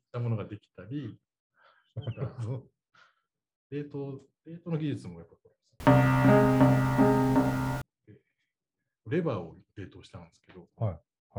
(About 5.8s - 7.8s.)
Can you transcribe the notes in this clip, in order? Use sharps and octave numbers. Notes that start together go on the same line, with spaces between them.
C2
C3 G#3
C2
C3 G#3
C2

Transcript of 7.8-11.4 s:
れでレバーを冷凍したんですけど、はい。